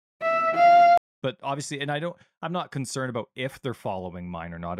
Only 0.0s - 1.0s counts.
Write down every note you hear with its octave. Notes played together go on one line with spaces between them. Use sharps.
E5
F5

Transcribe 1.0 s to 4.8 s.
But obviously, and I don't, I'm not concerned about if they're following mine or not,